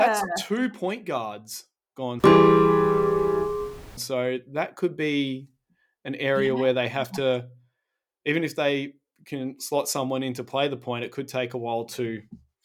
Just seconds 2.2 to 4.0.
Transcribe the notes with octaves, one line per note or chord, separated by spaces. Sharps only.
E3 G3 G#4 C6 D6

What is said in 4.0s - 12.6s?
So that could be an area Yeah. where they have to, even if they can slot someone in to play the point, it could take a while to